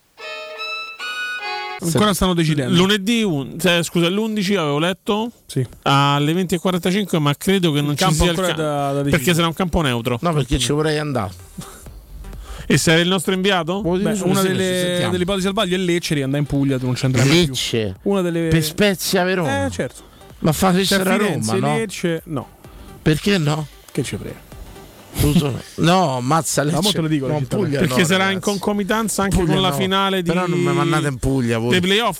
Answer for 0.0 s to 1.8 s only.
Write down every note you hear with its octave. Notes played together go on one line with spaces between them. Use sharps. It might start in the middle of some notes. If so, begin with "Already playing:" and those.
A4 D#5
E6
D#6 F#6
F#4 G#4